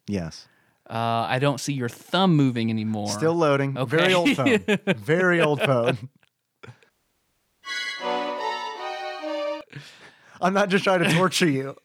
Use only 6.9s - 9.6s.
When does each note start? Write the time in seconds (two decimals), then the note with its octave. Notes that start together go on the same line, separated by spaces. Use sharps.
7.65 C#6 F#6 G#6 B6 C7
8.00 F#3 B3 D4 B4
8.36 A4 A#5 B5
8.77 F#4 D#5 G5
9.21 D#4 D5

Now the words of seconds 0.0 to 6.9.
Yes. Uh, I don't see your thumb moving anymore. Still loading. Okay. Very old phone. Very old phone.